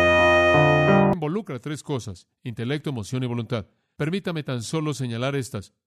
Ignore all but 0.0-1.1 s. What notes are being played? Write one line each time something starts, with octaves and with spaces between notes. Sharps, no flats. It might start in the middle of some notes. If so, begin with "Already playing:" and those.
Already playing: F2 D#5
F4
D3
G3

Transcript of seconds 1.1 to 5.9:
involucra tres cosas, intelecto, emoción y voluntad. Permítame tan solo señalar estas.